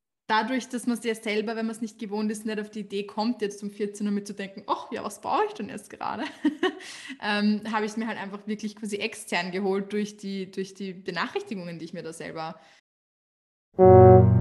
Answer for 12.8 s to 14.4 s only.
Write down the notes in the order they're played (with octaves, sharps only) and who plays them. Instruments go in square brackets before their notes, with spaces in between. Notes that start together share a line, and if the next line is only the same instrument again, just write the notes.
[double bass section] F#2 A#2 [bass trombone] F#3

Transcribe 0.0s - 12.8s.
dadurch, dass man es ja selber, wenn man es nicht gewohnt ist, nicht auf die Idee kommt, jetzt um 14 Uhr mitzudenken, ach ja, was brauche ich denn jetzt gerade? ähm, habe ich es mir halt einfach wirklich quasi extern geholt durch die, durch die Benachrichtigungen, die ich mir da selber